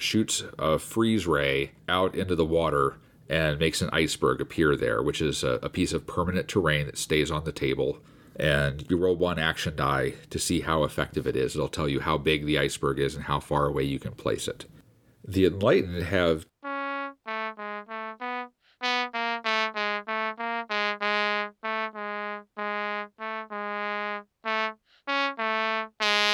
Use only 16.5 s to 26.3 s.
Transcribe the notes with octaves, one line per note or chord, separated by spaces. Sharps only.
C#4
A3
G#3
A3
B3
B3
A#3
A3
G#3
A3
A#3
G#3
G#3
A3
G#3
G#3
A3
G#3
A3
C#4
A3
G#3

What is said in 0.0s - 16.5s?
shoots a freeze ray out into the water and makes an iceberg appear there, which is a, a piece of permanent terrain that stays on the table and you roll one action die to see how effective it is. It'll tell you how big the iceberg is and how far away you can place it. The Enlightened have